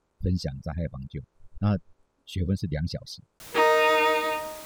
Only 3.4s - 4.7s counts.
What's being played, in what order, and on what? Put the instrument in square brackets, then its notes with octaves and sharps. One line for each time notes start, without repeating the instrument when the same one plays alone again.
[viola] D#4 [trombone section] A#4